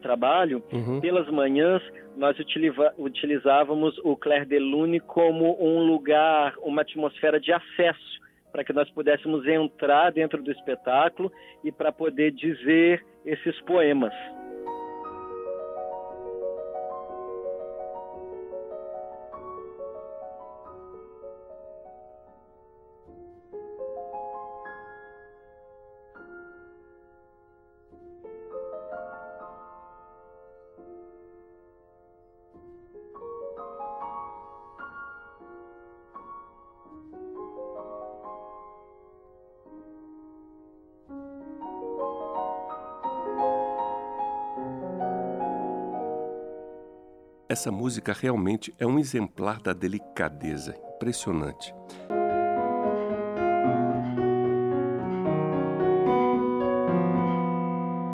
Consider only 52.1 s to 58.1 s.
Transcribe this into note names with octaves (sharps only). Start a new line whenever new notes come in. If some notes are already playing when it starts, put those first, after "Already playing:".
Already playing: G#3 F4
F4
B3
G#3
G#3
F4
B2
B2
F#4
F#4
C#4
F#3
D#3
C#4
F#4
B3
B3
C#5
F3
B3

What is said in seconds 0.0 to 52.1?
trabalho, uhum. pelas manhãs nós utiliza, utilizávamos o Claire de Lune como um lugar, uma atmosfera de acesso para que nós pudéssemos entrar dentro do espetáculo e para poder dizer esses poemas. Essa música realmente é um exemplar da delicadeza. Impressionante.